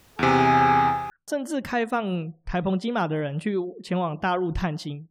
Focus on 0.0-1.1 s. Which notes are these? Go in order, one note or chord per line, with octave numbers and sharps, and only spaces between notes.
E2 C3 G#4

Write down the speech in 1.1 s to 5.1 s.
甚至开放台澎金马的人去前往大陆探亲。